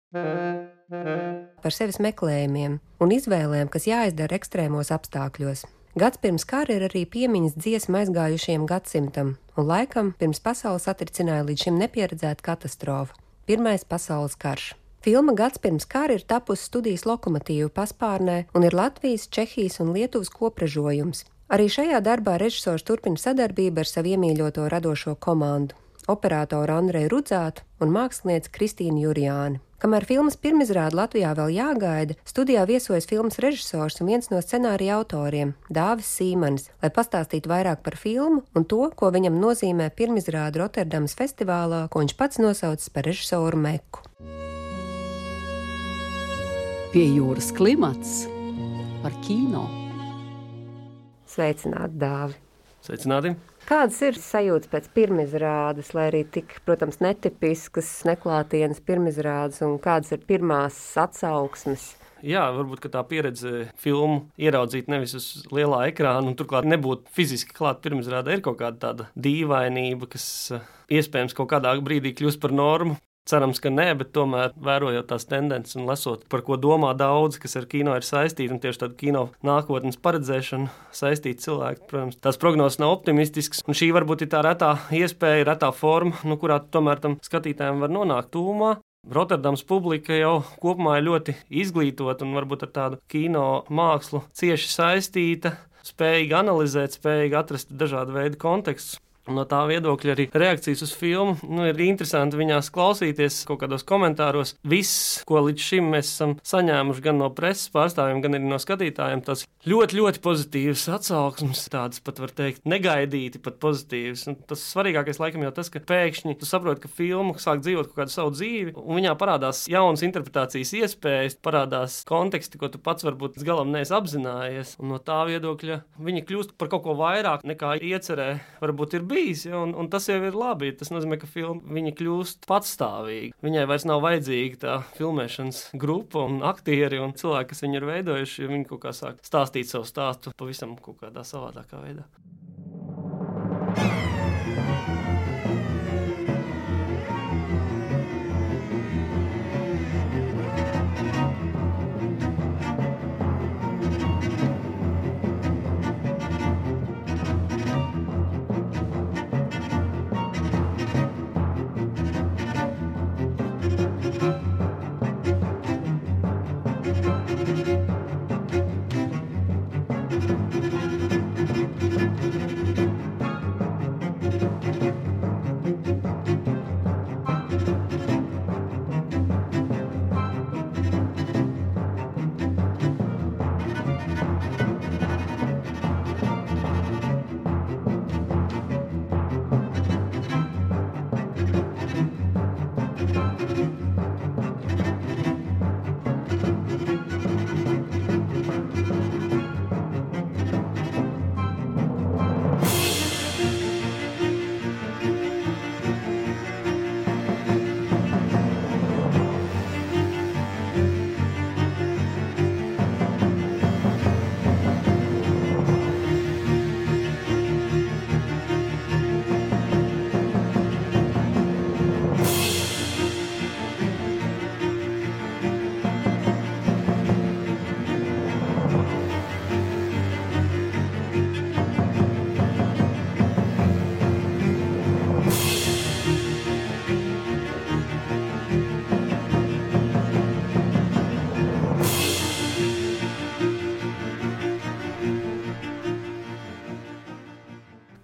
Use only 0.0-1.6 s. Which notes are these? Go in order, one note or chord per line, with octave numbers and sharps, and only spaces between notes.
F3
D#3
F3
F3
D#3
F3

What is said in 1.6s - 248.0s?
par sevis meklējumiem un izvēlēm, kas jāizdara ekstrēmos apstākļos. Gads pirms kara ir arī piemiņas dziesma aizgājušajam gadsimtam, un laikam pirms pasaules atricināja līdz šim nepieredzēta katastrofa- Pirmais pasaules karš. Filma Gads pirms kara ir tapusi studijas lokomotīvu paspārnē un ir Latvijas, Čehijas un Lietuvas kopražojums, Arī šajā darbā režisors turpina sadarbību ar savu iemīļoto radošo komandu- operatoru Andreju Rudzātu un mākslinieci Kristīnu Jurjāni. Kamēr filmas pirmizrāde Latvijā vēl jāgaida, studijā viesojas filmas režisors un viens no scenārija autoriem- Dāvis Sīmanis, lai pastāstītu vairāk par filmu un to, ko viņam nozīmē pirmizrāde Rotterdamas festivālā, ko viņš pats nosaucis par režisoru Meku. Pie jūras klimats par kino. Sveicināti, Dāvi! Sveicināti! Kādas ir sajūtas pēc pirmizrādes, lai arī tik, protams, netipiskas, neklātienes pirmizrādes, un kādas ir pirmās atsauksmes? Jā, varbūt tā pieredze filmu ieraudzīt nevis uz lielā ekrāna, un turklāt nebūt fiziski klāt pirmizrādē, ir kaut kāda tāda dīvainība, kas eh, iespējams kaut kādā brīdī kļūst par normu. Cerams, ka nē, bet tomēr vērojot tās tendences un lasot, par ko domā daudz, kas ar kino ir saistīti, un tieši tādu kino nākotnes paredzēšanu saistīti cilvēki, protams, tās prognozes nav optimistiskas. Un šī varbūt ir tā retā iespēja, retā forma, no kurā tomēr tam skatītājiem var nonākt tūmā. Rotterdams publika jau kopumā ir ļoti izglītota un varbūt ar tādu kino mākslu cieši saistīta, spējīga analizēt, spējīga atrast dažādu veidu kontekstus. No tā viedokļa arī reakcijas uz filmu nu, ir interesanti viņās klausīties kaut kādos komentāros. Viss, ko līdz šim mēs esam saņēmuši gan no preses pārstāvjiem, gan arī no skatītājiem, tas ļoti, ļoti pozitīvs atsauksmes, tādas pat var teikt, negaidīti pat pozitīvs. Un tas svarīgākais laikam jau tas, ka pēkšņi tu saproti, ka filma sāk dzīvot kādu savu dzīvi, un viņā parādās jaunas interpretācijas iespējas, parādās konteksti, ko tu pats varbūt līdz galam neesi apzinājies. Un no tā viedokļa viņi kļūst par kaut ko vairāk nekā iecerē. Varbūt ir bijis, un, un tas jau ir labi. Tas nozīmē, ka filma kļūst patstāvīga. Viņai vairs nav vajadzīga tā filmēšanas grupa un aktieri un cilvēki, kas viņu ir veidojuši. Viņi kaut kā sāk stāstīt savu stāstu pavisam kaut kādā savādākā veidā.